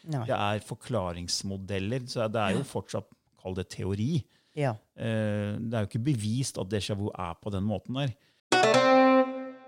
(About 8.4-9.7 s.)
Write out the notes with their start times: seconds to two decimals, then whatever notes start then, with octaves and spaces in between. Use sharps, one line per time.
8.52 F#4
8.63 A3
8.74 C4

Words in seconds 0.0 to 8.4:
Nei. Det er forklaringsmodeller. så Det er jo fortsatt, kall det teori. Ja. Eh, Det er jo ikke bevist at déjà vu er på den måten der.